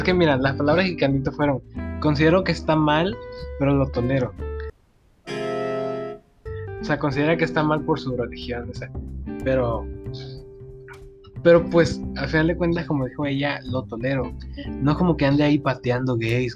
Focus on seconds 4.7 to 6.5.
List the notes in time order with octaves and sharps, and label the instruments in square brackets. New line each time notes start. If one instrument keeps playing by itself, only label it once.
[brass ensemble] C3 F3 E5 [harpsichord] G#3 A#3 F4